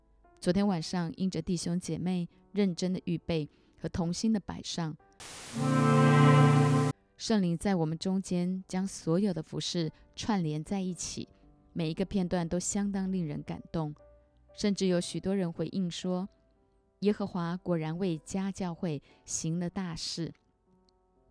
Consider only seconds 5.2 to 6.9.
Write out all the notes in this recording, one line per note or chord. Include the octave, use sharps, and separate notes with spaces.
A#2 D3 C4